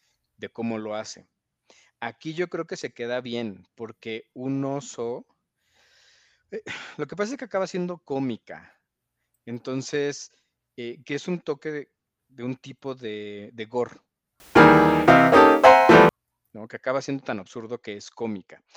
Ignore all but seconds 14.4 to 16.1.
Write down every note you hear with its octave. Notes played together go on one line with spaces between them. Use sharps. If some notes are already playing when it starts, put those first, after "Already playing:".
D#2 D#3 E3 G3 G#4 F6
C3 E3 D#5 F5
A#3 C#4 D#4 G4 A4
C5 E5 F#5 G#5 A#5 C6
E3 F3 G3 A3 B3